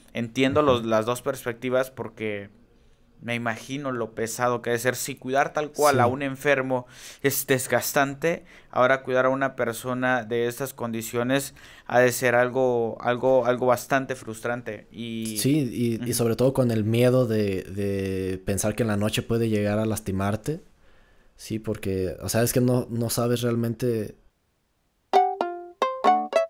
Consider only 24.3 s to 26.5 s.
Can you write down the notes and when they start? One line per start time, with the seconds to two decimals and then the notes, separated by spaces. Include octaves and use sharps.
25.13 G4 F#5
25.41 F4
25.82 C5
26.04 A3 D4 F#5
26.33 C#5 E5